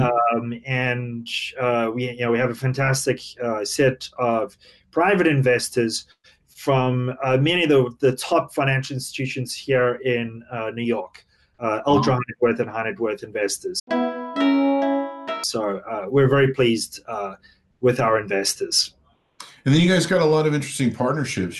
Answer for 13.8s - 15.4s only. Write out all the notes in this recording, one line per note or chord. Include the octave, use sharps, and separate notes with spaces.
B3 E4
C#4 A#4 E5
E4
A#4 E5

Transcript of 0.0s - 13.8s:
Um, and uh, we you know we have a fantastic uh, set of private investors from uh, many of the, the top financial institutions here in uh, New York, uh, ultra high net worth and high net worth investors.